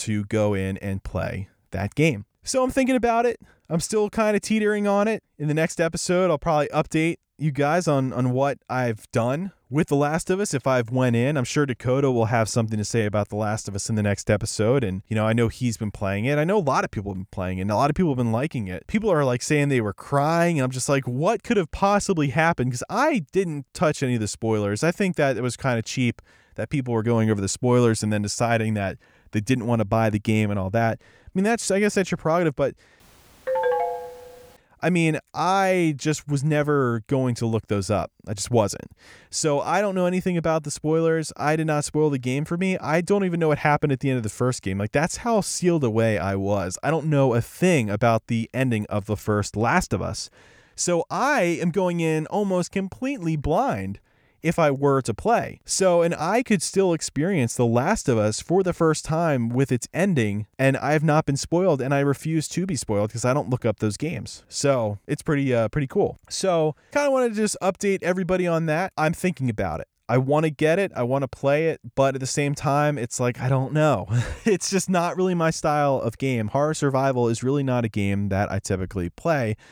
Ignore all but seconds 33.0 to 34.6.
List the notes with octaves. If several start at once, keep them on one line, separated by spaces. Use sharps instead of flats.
C5
A5
B4
G#5
F5